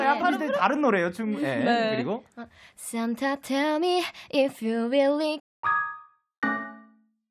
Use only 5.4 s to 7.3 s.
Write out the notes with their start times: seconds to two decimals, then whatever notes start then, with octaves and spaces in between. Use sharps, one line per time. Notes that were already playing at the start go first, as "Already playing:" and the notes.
5.63 A#5 D6 D#6 G#6
6.43 A3 C#4 D6 F#6 A#6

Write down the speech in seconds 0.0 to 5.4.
약간 비슷해. 다른 노래예요. 중 예. 그리고 Santa tell me if you really